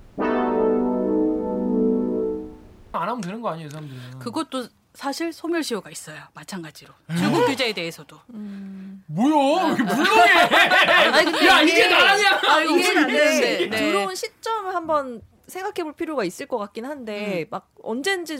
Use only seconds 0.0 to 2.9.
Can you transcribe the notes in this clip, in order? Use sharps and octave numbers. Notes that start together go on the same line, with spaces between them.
G3 A3 B3 D#4 F#4 A4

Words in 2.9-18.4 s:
안 하면 되는 거 아니에요, 사람들은. 그것도 사실 소멸시효가 있어요. 마찬가지로. 출국 규제에 대해서도. 뭐야? 이렇게 물렁해. 아니, 근데 야, 이게 나라냐? 아, 이게 이게 안 되는데. 네. 들어온 시점을 한번 생각해 볼 필요가 있을 것 같긴 한데 막 언젠지